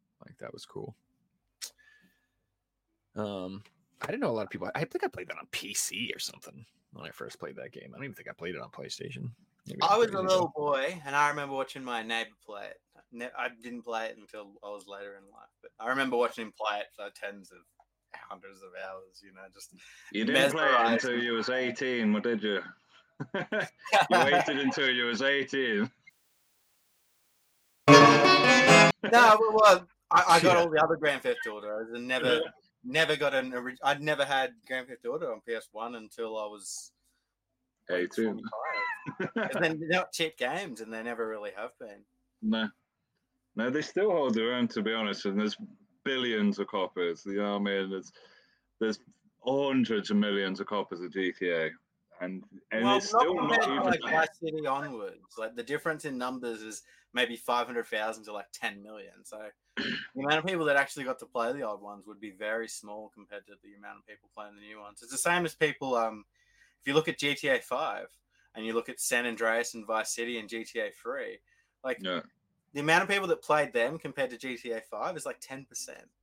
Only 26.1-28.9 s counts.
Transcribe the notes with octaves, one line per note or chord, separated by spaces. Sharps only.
C#3 A#4
A2
F#4
B3 C4
E3 G#3 C4